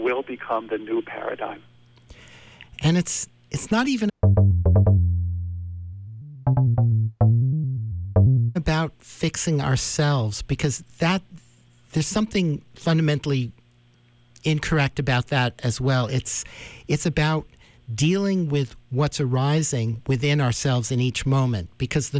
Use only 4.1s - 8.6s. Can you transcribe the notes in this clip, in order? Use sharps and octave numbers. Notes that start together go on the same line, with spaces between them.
G2
G2
F2
F2
G2
G2
F2
G2
A2
D3
C3
C3
C3
A#2
A#2
A2
A2
A#2
C3
D#3
C3
A2
F2
G2
G2
C3
A#2